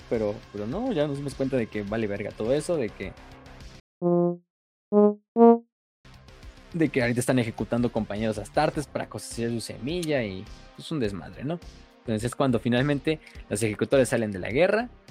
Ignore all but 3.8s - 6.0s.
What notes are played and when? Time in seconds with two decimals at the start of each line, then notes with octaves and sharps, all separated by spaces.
4.02 F3
4.93 G#3
5.38 A#3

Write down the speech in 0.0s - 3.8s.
Pero, pero no, ya nos dimos cuenta de que vale verga todo eso, de que